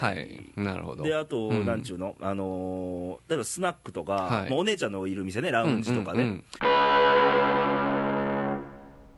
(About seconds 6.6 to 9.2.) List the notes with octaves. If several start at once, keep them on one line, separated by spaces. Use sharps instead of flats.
C#2 B4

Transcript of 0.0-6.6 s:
はい、なるほど。で、あと、うん。なんちゅうの、あのー例えばスナックとか、お姉ちゃんのいる店ね、ラウンジとかね、うんうん。